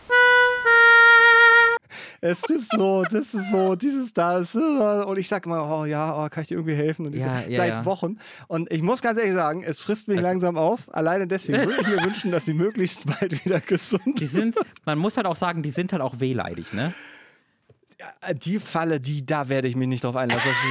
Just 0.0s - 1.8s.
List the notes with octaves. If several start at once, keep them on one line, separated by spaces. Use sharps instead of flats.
B4
A#4